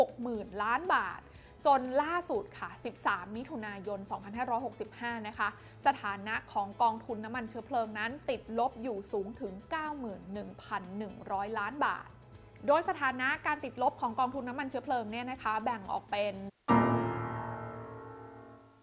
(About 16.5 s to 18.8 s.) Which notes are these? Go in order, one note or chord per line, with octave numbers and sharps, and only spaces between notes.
A1 D#2 A#2 A#5 B5 D6